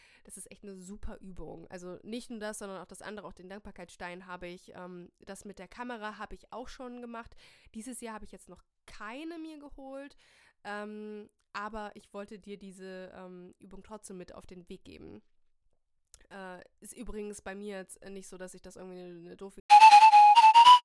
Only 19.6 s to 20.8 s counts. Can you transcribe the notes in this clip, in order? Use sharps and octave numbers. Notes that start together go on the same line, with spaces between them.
G#5
A5
G#5
A5
G#5
A#5
A5
A#5
B5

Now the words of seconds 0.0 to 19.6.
das ist echt eine super Übung. Also nicht nur das, sondern auch das andere, auch den Dankbarkeitsstein habe ich. Ähm, das mit der Kamera habe ich auch schon gemacht. Dieses Jahr habe ich jetzt noch keine mir geholt. Ähm, aber ich wollte dir diese ähm, Übung trotzdem mit auf den Weg geben. Äh, ist übrigens bei mir jetzt nicht so, dass ich das irgendwie eine, eine doofe